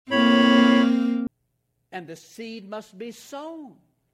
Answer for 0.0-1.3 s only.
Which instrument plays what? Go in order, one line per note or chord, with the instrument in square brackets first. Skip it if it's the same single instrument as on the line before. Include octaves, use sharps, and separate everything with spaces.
[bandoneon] A2 C#5 B5 [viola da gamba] A#3 C4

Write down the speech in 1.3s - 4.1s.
And the seed must be sown.